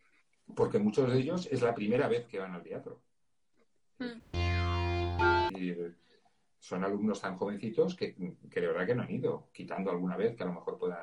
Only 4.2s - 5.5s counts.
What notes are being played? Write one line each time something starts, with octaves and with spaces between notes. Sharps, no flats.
F2 F4
E4 F4 G#4 G5 A5 F6 G6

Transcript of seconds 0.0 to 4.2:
Porque muchos de ellos es la primera vez que van al teatro. Es Mm.